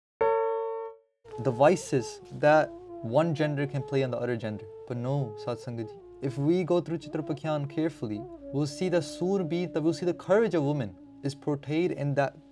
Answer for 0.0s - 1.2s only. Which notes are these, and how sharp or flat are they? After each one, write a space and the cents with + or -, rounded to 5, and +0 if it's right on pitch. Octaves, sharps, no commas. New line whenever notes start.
A4 +45 C#5 +5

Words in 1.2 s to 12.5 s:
the vices that one gender can play on the other gender. But no, Satsangaji. If we go through Chitrapakyan carefully, we'll see the Surbi, that we'll see the courage of women is portrayed in that